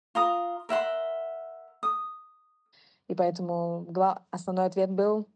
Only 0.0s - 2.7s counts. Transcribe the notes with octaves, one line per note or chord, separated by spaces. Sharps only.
F4 A#5 D#6
A#4 E5 F#5 C6
D#6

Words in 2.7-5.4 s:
И поэтому основной ответ был